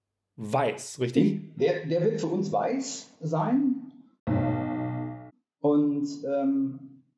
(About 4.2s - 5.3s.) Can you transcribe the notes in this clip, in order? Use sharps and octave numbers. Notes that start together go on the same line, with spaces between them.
B1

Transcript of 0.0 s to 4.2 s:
weiß, richtig? Der, der wird für uns weiß sein